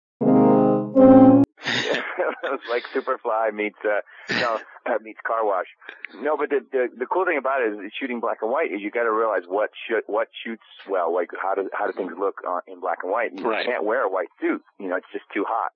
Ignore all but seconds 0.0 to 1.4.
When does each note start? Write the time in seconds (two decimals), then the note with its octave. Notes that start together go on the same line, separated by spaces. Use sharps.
0.20 C3 D#3 G#3 A#3 C4 A#4
0.96 A#2 G#3 C4 C#4 C5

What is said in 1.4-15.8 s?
it was like Superfly meets uh, no uh, meets Car Wash. No, but the, the the cool thing about it is shooting black and white is you got to realize what should what shoots well, like how do how do things look uh, in black and white. You Right. can't wear a white suit, you know, it's just too hot.